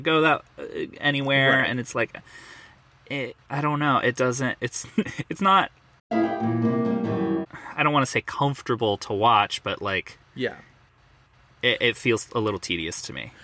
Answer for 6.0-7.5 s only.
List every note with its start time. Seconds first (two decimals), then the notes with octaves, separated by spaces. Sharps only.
6.11 E4 G#4 B4 E5 F5
6.24 G4 G5
6.40 A#2 E3
6.62 C3 A#3
6.85 G3 A#3
7.04 F#2 D#3 E3 G3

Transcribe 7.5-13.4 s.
I don't want to say comfortable to watch but like yeah it, it feels a little tedious to me.